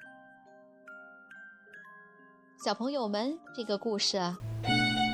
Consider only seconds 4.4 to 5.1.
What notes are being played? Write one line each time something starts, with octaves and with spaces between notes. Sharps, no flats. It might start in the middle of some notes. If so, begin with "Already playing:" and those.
Already playing: A2 E4
B2 A3 D4 F#5